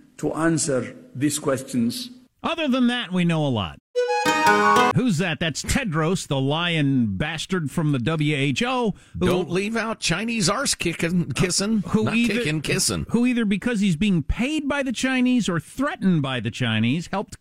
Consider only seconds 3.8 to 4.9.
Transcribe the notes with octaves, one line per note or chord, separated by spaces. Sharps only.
B4
G#5
D#4 D#5 A#5
G#3 F#6
C#6
B3 C5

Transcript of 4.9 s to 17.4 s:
Who's that? That's Tedros, the lion bastard from the WHO. Who, Don't leave out Chinese arse kicking, kissing, uh, who not either, kicking, kissing. Who either because he's being paid by the Chinese or threatened by the Chinese helped